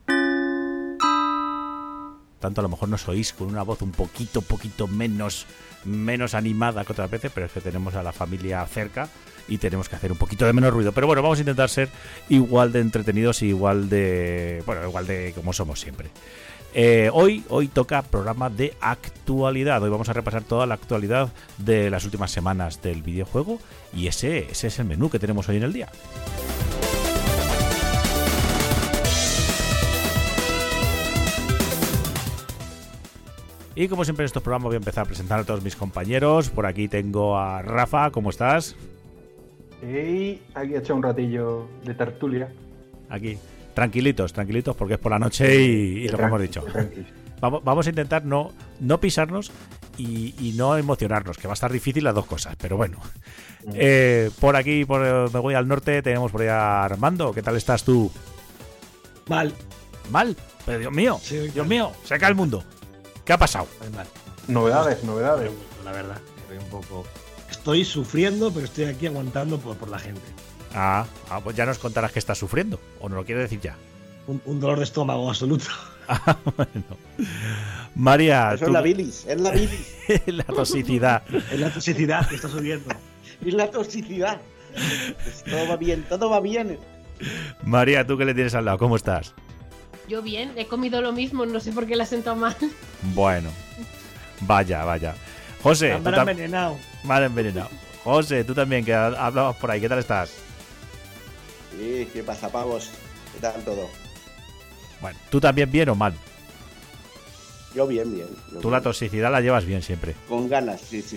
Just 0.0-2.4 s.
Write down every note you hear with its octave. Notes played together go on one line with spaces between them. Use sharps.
C#4 F4 A6
D4 B5 D#6 E6